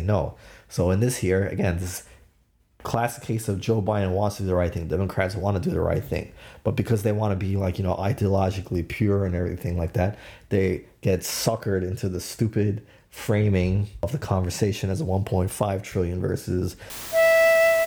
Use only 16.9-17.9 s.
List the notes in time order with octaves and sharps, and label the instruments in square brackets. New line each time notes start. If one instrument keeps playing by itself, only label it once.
[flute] E5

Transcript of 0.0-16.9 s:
no. So in this here, again, this classic case of Joe Biden wants to do the right thing. Democrats want to do the right thing, but because they want to be like you know ideologically pure and everything like that, they get suckered into the stupid framing of the conversation as a 1.5 trillion versus